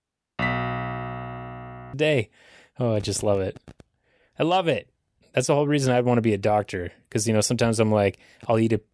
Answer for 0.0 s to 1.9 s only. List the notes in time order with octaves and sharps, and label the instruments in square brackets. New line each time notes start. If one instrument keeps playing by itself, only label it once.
[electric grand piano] B1 B6